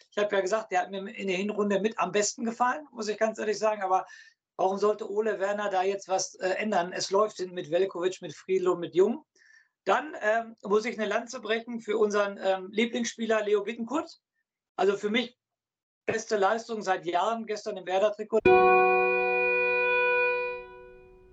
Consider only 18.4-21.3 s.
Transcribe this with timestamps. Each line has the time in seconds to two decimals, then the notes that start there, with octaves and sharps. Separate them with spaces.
18.46 F#4 B4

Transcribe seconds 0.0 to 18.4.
Ich habe ja gesagt, der hat mir in der Hinrunde mit am besten gefallen, muss ich ganz ehrlich sagen. Aber Warum sollte Ole Werner da jetzt was äh, ändern? Es läuft mit Velkovic, mit Friedlo, mit Jung. Dann ähm, muss ich eine Lanze brechen für unseren ähm, Lieblingsspieler Leo Bittenkurt. Also für mich beste Leistung seit Jahren gestern im Werder-Trikot.